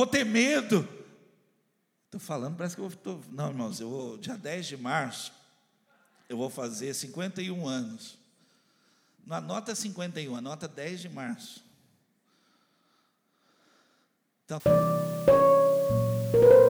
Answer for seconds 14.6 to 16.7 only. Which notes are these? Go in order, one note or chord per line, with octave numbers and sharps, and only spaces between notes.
C3 E3 G3 A#3 D5
C#5
A#2 F#3 A#3
A#4
B4
C5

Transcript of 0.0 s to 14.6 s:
vou ter medo Estou falando, parece que eu vou. Não, irmãos, eu vou, dia 10 de março, eu vou fazer 51 anos. Não anota 51, anota 10 de março. Então